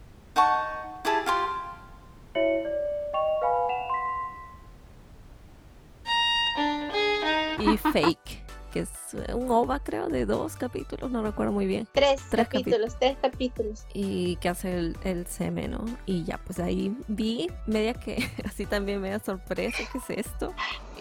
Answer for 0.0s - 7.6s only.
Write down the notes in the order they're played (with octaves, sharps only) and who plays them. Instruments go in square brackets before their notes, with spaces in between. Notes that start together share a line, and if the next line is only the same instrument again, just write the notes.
[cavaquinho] D#4 F#5 A5 C#6
E4 G4 G#4 A5
F4 G4 C6
[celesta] E4 F#4 C#5 E5 C#7 F#7
D5
D#5 G5 C#6 F7
B4 F5 G#5 B5
F#5 E7 F7
C6 B6
[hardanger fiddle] A#5
D4
G#4
D#4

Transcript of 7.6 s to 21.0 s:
Y Fake que es un OVA, creo, de dos capítulos, no recuerdo muy bien. Tres, capítulos, tres capítulos. Y que hace el, el ¿no? Y ya, pues ahí vi, media que así también me da sorpresa, ¿qué es esto?